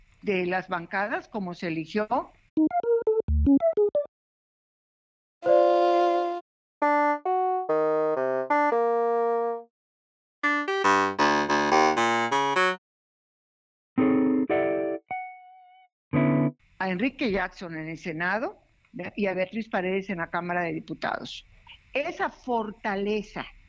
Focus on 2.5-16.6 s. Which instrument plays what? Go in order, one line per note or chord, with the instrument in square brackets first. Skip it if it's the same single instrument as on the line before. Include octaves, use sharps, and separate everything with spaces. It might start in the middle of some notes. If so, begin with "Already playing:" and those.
[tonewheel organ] D#4
F5
A#4
A4
D2
C#4
E5
G#4
D5
[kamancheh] F4 [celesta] C5 D5
[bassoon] D4
F#4
D#3
C3
D4
A#3
[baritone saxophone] D4
G4
G2
D2
D2
D#2
A#2
C#3
F#3
[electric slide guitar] C4 D#4 G#4 A4 C#5
E4 G4 A4 D5 E5 F#5
F#5
D3 B3 C#4 E4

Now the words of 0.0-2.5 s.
de las bancadas, como se eligió